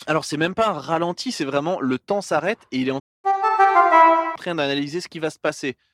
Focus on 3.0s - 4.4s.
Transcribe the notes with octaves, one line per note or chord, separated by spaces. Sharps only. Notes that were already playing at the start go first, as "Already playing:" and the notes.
G4 G5
A4 A5
G4 G5
F4 F5
E4 E5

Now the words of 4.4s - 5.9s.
train d'analyser ce qui va se passer.